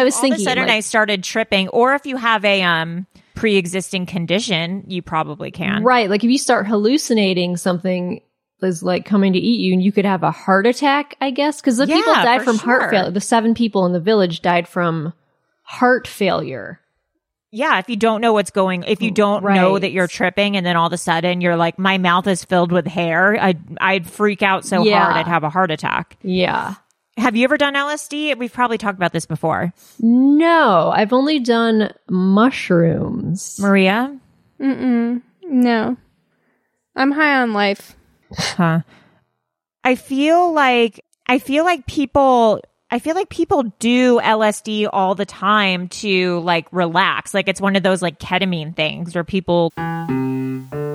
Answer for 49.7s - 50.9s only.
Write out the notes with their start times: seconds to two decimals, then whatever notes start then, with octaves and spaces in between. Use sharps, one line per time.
49.77 E3
50.09 C3
50.72 D3